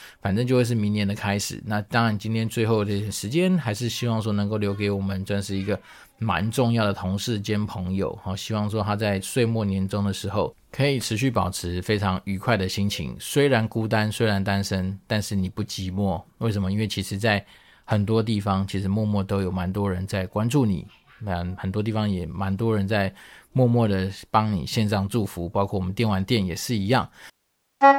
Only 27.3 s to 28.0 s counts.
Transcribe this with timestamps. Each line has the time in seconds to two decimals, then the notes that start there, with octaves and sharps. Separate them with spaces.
27.82 C#4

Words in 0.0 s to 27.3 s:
反正就会是明年的开始。那当然，今天最后的时间还是希望说能够留给我们，算是一个蛮重要的同事兼朋友。好，希望说他在岁末年终的时候。可以持续保持非常愉快的心情，虽然孤单，虽然单身，但是你不寂寞。为什么？因为其实，在很多地方，其实默默都有蛮多人在关注你。那很多地方也蛮多人在默默的帮你献上祝福，包括我们电玩店也是一样。